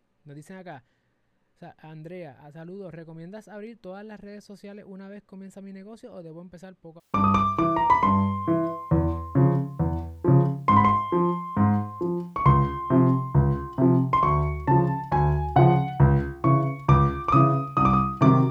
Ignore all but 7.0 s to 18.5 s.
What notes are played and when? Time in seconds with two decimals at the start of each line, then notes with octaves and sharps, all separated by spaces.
7.14 G2 D6
7.24 D#6
7.34 D6
7.58 E3 D6
7.76 A#5
7.90 B5
8.03 G2 C6
8.48 E3
8.91 E2
9.35 C#3 F3
9.80 E2
10.24 C#3 F3
10.68 G#2 C6
10.76 B5
10.85 C6
11.12 F3
11.57 G#2
12.01 F3
12.36 C#6
12.45 C#2 C6
12.90 C3 F3
13.35 C#2
13.78 C3 F3
14.13 C6
14.23 D2 C#6
14.67 C#3 F3 A5
15.11 D2 G#5
15.56 C#3 F3 F#5
16.00 C#2
16.44 C#3 E3 C#6
16.88 C#2 D6
17.28 D6
17.32 C#3 E3 D#6
17.77 C2 D#6
17.85 D6
17.93 D#6
18.21 C3 D#3 F#3 D6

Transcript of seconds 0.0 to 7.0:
Nos dicen acá. Andrea, a saludos. ¿Recomiendas abrir todas las redes sociales una vez comienza mi negocio o debo empezar poco